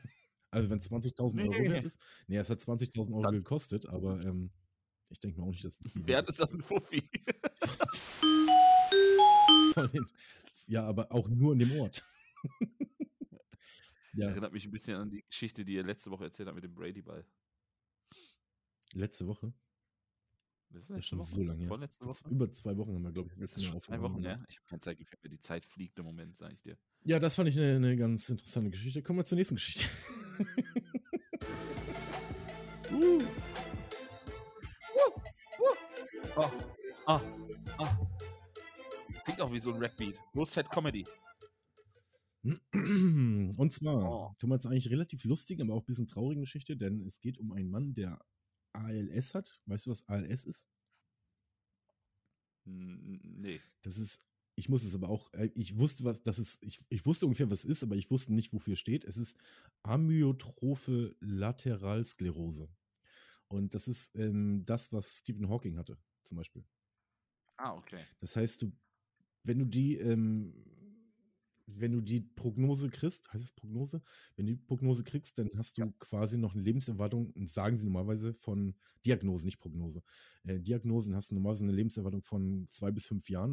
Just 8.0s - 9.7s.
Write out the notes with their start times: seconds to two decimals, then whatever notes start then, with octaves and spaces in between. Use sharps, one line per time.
8.23 D#4
8.48 F#5
8.92 G4
9.19 G#5
9.48 D#4